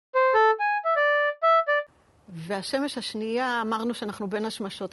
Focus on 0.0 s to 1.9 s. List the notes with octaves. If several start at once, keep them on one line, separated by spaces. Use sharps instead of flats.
C5
A4
G#5
E5
D5
E5
D5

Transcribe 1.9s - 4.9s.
והשמש השנייה, אמרנו שאנחנו בין השמשות.